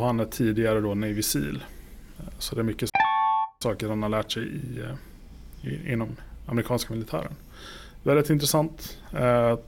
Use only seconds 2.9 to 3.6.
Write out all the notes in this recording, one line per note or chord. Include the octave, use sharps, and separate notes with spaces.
G5 A5 C#6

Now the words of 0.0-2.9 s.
han är tidigare då Navy Seal. så det är mycket